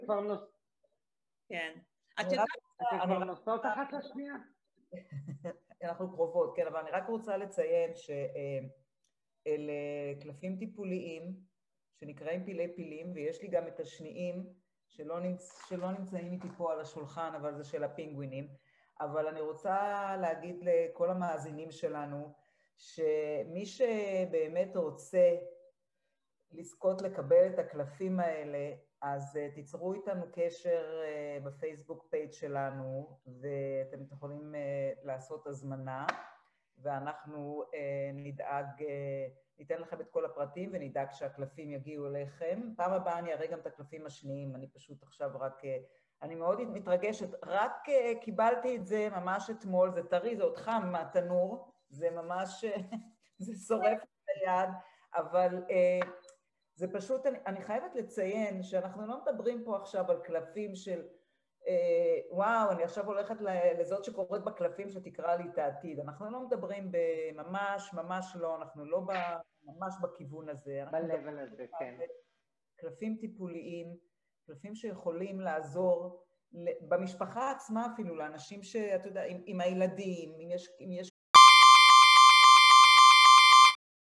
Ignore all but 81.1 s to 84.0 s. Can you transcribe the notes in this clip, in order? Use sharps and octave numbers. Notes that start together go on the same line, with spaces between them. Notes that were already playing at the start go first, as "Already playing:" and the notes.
C6 D6